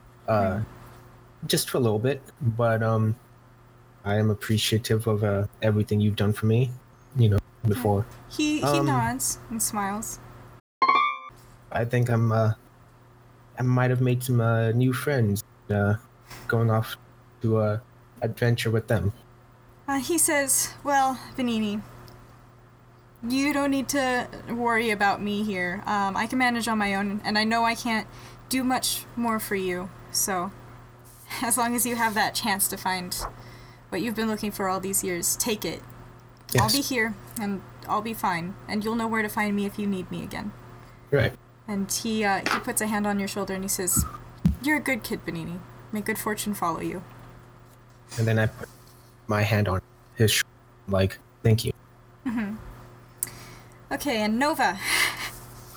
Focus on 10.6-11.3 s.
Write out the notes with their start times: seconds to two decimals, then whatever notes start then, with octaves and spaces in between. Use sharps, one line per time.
10.82 C6
10.88 C#6
10.95 D6